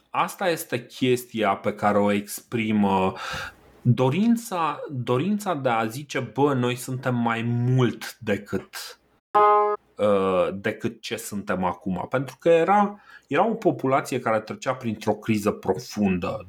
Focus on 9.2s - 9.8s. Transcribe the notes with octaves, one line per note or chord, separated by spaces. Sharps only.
G#3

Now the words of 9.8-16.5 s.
uh, decât ce suntem acum. Pentru că era, era o populație care trecea printr-o criză profundă.